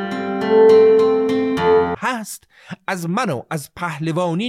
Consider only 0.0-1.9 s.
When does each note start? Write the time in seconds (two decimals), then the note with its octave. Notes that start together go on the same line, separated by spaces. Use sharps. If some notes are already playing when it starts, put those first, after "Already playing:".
Already playing: G3 F4
0.11 C4
0.41 A3
0.69 C4
0.99 C4
1.29 C4
1.57 F2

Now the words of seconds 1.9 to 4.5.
هست از من و از پهلوانی